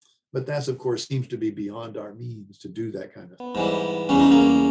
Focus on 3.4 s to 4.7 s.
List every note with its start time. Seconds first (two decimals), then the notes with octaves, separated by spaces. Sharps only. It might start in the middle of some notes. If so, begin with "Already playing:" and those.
Already playing: B3
3.55 G#2 E3 G3
4.09 E2 C#3 G3 C#4
4.20 D#4
4.32 A#3 C#4